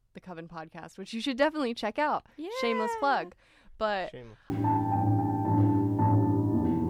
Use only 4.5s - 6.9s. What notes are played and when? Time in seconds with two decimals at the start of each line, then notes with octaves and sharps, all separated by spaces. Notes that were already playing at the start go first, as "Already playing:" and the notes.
Already playing: A1 G2 E3 G5
4.64 A5
4.91 A1 G2 E3 G5
5.18 G5
5.45 A1 G2 E3 A5
5.99 A1 G2 E3 A5
6.53 F1 E2 E3